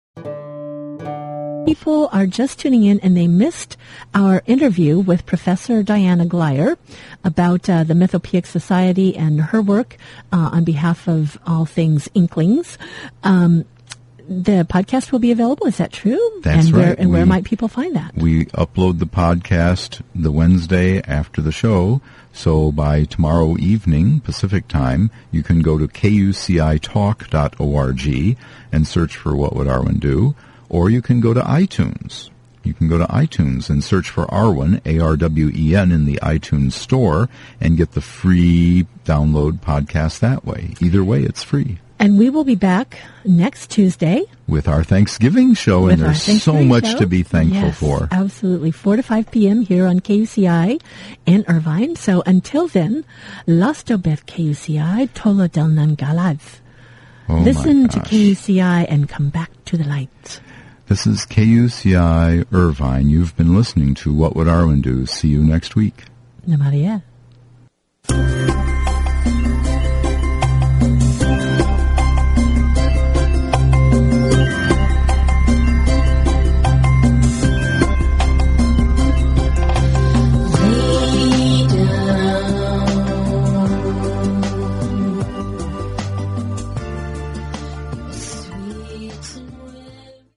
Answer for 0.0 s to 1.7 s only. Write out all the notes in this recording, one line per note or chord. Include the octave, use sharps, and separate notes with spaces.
E3
D3
E3
D3